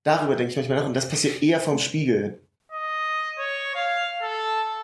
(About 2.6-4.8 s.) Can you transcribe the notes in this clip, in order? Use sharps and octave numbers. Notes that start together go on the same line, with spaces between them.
D#5
C#5
F5
A4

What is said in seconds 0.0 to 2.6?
Darüber denke ich manchmal nach und das passiert eher vom Spiegel.